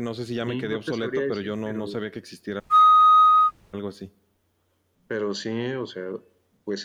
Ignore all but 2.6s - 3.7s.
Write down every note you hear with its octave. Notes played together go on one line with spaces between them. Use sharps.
D#6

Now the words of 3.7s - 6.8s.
algo así. Pero sí, o sea, pues